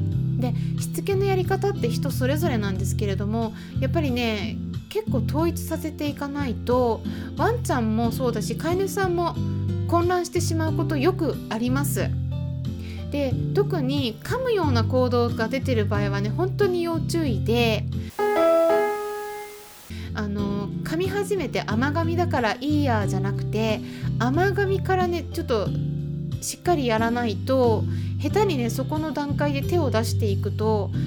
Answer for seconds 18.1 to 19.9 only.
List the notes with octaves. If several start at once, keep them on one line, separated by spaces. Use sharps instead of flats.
G#4
E4
G#4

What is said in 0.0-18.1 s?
でしつけのやり方って人それぞれなんですけれどもやっぱりね結構統一させていかないとワンちゃんもそうだし飼い主さんも混乱してしまうことよくあります。で特に噛むような行動が出てる場合はね本当に要注意で